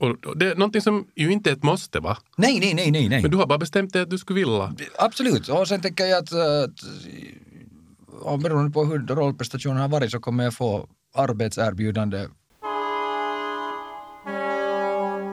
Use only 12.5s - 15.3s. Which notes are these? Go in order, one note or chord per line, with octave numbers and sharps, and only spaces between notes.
D4 E4 G#4 C6
G3 C#4 G#5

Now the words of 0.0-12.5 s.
Och och det är någonting som ju inte är ett måste, va? Nej, nej, nej, nej, nej. Men du har bara bestämt dig att du skulle vilja. Absolut, och sen tänker jag att, att och beroende på hur rollprestationen har varit så kommer jag få arbetserbjudande